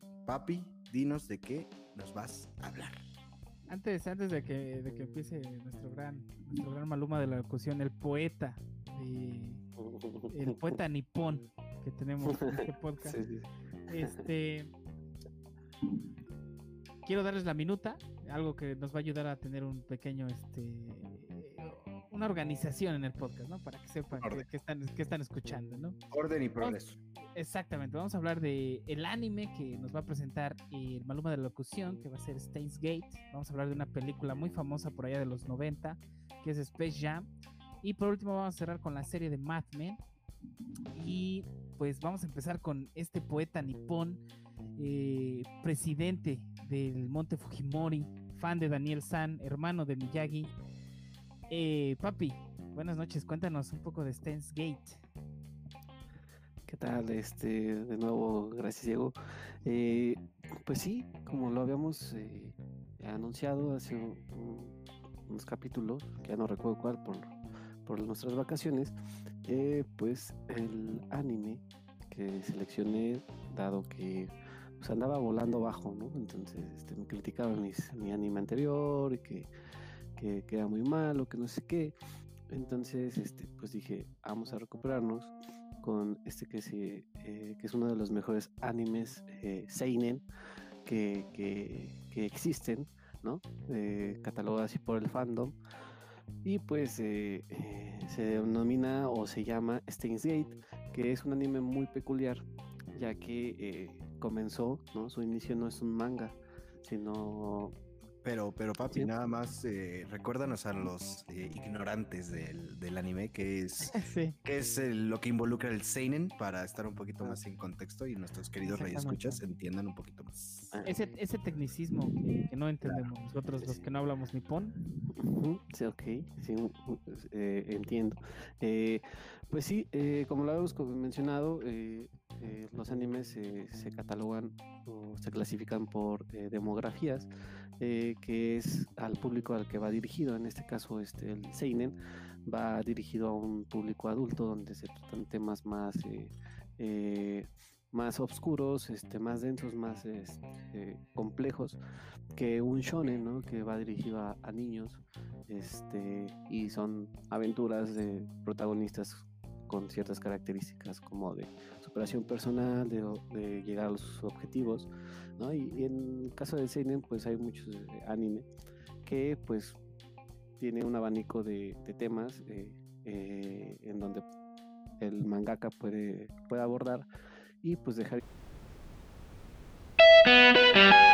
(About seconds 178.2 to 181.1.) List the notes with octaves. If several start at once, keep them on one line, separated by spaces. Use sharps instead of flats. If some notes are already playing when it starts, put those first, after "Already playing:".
E5
B3
B4
G3
G#5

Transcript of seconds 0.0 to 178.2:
Papi, dinos de qué nos vas a hablar. Antes, antes de que, de que empiece nuestro gran, nuestro gran Maluma de la locución, el poeta, el poeta nipón que tenemos en este podcast. Este quiero darles la minuta, algo que nos va a ayudar a tener un pequeño este una organización en el podcast, ¿no? Para que sepan que, están, escuchando, ¿no? Orden y progreso. exactamente, vamos a hablar de el anime que nos va a presentar el Maluma de la locución, que va a ser Steins Gate. Vamos a hablar de una película muy famosa por allá de los 90, que es Space Jam. Y por último vamos a cerrar con la serie de Mad Men. Y pues vamos a empezar con este poeta nipón, eh, presidente del Monte Fujimori, fan de Daniel San, hermano de Miyagi, eh, papi, buenas noches. Cuéntanos un poco de Stens Gate. ¿Qué tal? Este, de nuevo, gracias Diego. Eh, pues sí, como lo habíamos anunciado hace unos capítulos, que ya no recuerdo cuál por, por nuestras vacaciones, eh, pues el anime que seleccioné, dado que pues, andaba volando bajo, ¿no? Entonces este, me criticaban mi anime anterior y que, que, que, era muy malo, que no sé qué. Entonces, este, pues dije, vamos a recuperarnos con este que, eh, que es uno de los mejores animes eh, seinen que, que, existen, ¿no? Eh, catalogado así por el fandom. Y pues se denomina o se llama Steins Gate, que es un anime muy peculiar, ya que comenzó, ¿no? Su inicio no es un manga, sino pero, pero papi, nada más eh, recuérdanos a los eh, ignorantes del, del, anime, que es, que es lo que involucra el Seinen, para estar un poquito más en contexto y nuestros queridos escuchas entiendan un poquito más. Ah. Ese, ese tecnicismo que, no entendemos nosotros, los que no hablamos nipón. Sí, ok, sí, eh, entiendo. pues sí, como lo habíamos mencionado, los animes se catalogan o se clasifican por demografías que es al público al que va dirigido. En este caso, este, el Seinen va dirigido a un público adulto donde se tratan temas más, eh, eh, más oscuros, este, más densos, más este, complejos que un shonen, ¿no? que va dirigido a, a niños este, y son aventuras de protagonistas con ciertas características como de superación personal, de, llegar a los objetivos, ¿no? Y, en el caso de Seinen, pues hay muchos eh, anime que pues tiene un abanico de, temas eh, eh, en donde el mangaka puede, puede abordar y pues dejar